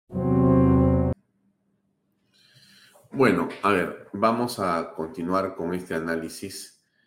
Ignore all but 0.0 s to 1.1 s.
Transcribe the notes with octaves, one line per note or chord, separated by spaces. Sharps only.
E2 C3 F#3 C4